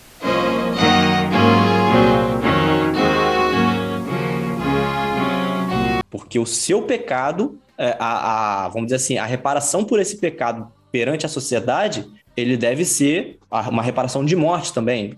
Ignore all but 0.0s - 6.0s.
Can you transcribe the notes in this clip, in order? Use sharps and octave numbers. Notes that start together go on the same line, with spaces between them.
C2 A#2 F3 A#3 C#4 C5 D#5
F#2 D#3 F#3 A#3 D#5 F#5
G#2 F#3 A#3 C#4 F4 G#4
C2 A#2 F#3 C4
F2 D#3 F#3 C#4
D#2 D#3 G#3 C4 F#4
G#2 F#3 A#3 C#4
D#2 C#3 F3 A#3 C#4 F#4
C#2 C#3 G#3 C#4 F4 G#4
C3 F#3 C#4
C2 A#2 F#4